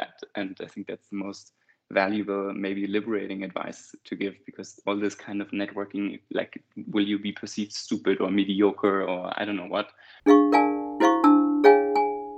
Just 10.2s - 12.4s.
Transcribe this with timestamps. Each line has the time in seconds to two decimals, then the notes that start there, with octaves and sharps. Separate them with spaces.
10.26 D4 G#4 D#5 F5 C#6
10.52 A#4 D5 F5 G#5 A5
11.00 E4 F#4 C5 D#5 F5 C#6
11.24 D4 A5 E6
11.64 G#4 C#5 D#5 F5 G5 G#5
11.96 G#5